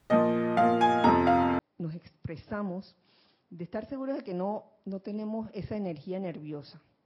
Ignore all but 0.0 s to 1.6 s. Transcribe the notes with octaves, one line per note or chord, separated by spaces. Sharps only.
A#2 F3 D#5
A#2 F3 F5
G#5
F2 C3 F3 A#5
F5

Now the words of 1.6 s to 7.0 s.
nos expresamos de estar seguros de que no, no tenemos esa energía nerviosa.